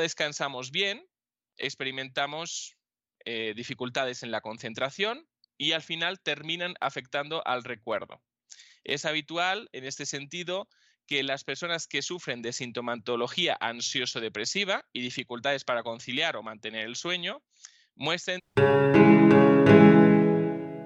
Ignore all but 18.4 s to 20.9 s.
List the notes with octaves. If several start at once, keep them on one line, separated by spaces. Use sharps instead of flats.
C#3
E3 G#3
C#3
E3 G#3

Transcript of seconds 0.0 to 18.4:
descansamos bien, experimentamos eh, dificultades en la concentración y al final terminan afectando al recuerdo. Es habitual, en este sentido, que las personas que sufren de sintomatología ansioso-depresiva y dificultades para conciliar o mantener el sueño, muestren